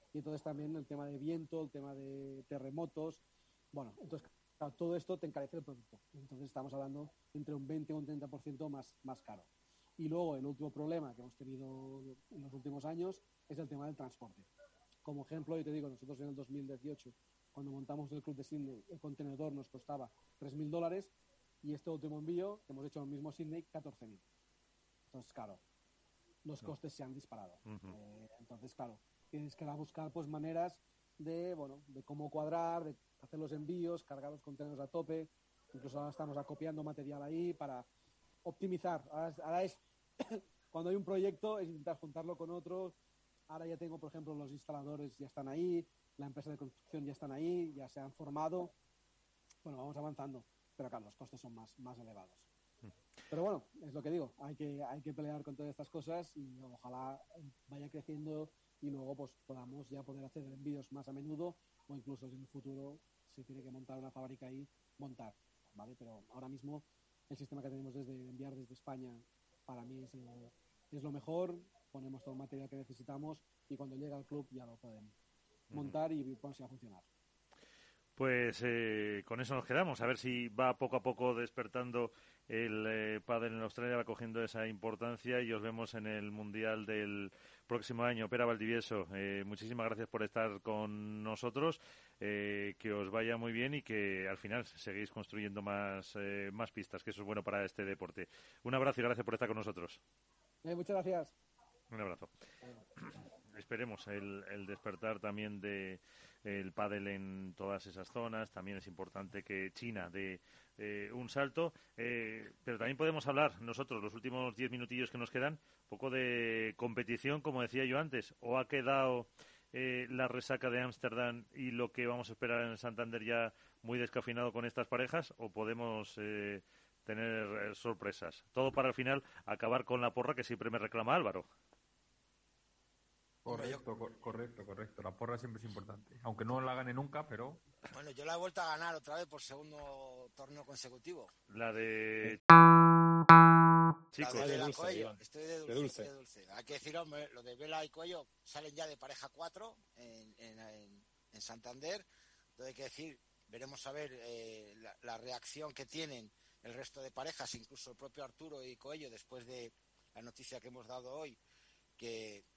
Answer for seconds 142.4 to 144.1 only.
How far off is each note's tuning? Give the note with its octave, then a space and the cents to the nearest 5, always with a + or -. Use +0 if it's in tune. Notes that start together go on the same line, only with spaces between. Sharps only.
E3 +10
E3 +0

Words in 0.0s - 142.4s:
Y entonces también el tema de viento, el tema de terremotos, bueno, entonces todo esto te encarece el producto. Entonces estamos hablando entre un 20 o un 30% más, más caro. Y luego el último problema que hemos tenido en los últimos años es el tema del transporte. Como ejemplo, yo te digo, nosotros en el 2018, cuando montamos el club de Sydney, el contenedor nos costaba 3.000 dólares y este último envío que hemos hecho en el mismo Sydney, 14.000. Entonces, claro, los costes se han disparado. Eh, entonces, claro, tienes que ir a buscar pues maneras de, bueno, de cómo cuadrar, de hacer los envíos, cargar los contenedores a tope. Incluso ahora estamos acopiando material ahí para optimizar. Ahora, es, cuando hay un proyecto, es intentar juntarlo con otros. Ahora ya tengo, por ejemplo, los instaladores ya están ahí, la empresa de construcción ya están ahí, ya se han formado. Bueno, vamos avanzando, pero claro, los costes son más, más elevados. Pero bueno, es lo que digo, hay que, hay que pelear con todas estas cosas y ojalá vaya creciendo y luego pues podamos ya poder hacer envíos más a menudo o incluso en el futuro, si tiene que montar una fábrica ahí, montar, ¿vale? Pero ahora mismo el sistema que tenemos desde enviar desde España para mí es, es lo mejor, ponemos todo el material que necesitamos y cuando llega al club ya lo pueden montar y ponerse a funcionar. Pues eh, con eso nos quedamos, a ver si va poco a poco despertando el eh, pádel en Australia, va cogiendo esa importancia y os vemos en el Mundial del próximo año. Pera Valdivieso, eh, muchísimas gracias por estar con nosotros, eh, que os vaya muy bien y que al final seguís construyendo más, eh, más pistas, que eso es bueno para este deporte. Un abrazo y gracias por estar con nosotros. muchas gracias. Un abrazo esperemos el, despertar también de el pádel en todas esas zonas. También es importante que China dé eh, un salto. Eh, pero también podemos hablar nosotros, los últimos diez minutillos que nos quedan, un poco de competición, como decía yo antes. ¿O ha quedado eh, la resaca de Ámsterdam y lo que vamos a esperar en Santander ya muy descafinado con estas parejas? ¿O podemos tener sorpresas? Todo para al final acabar con la porra que siempre me reclama Álvaro. Correcto, correcto, correcto. La porra siempre es importante. Aunque no la gane nunca, pero. Bueno, yo la he vuelto a ganar otra vez por segundo torneo consecutivo. La de